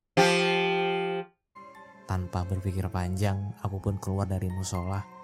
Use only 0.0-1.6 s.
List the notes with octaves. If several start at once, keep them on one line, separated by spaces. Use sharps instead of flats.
F3 G4